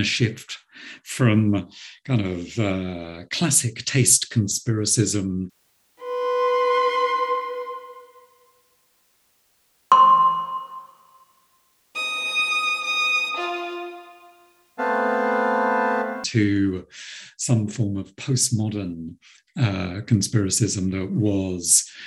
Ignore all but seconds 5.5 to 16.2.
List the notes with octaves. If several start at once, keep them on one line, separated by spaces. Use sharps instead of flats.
B4 C6
C6
D#6
D#6
F4
A3 B3 C4 B4 F5 A5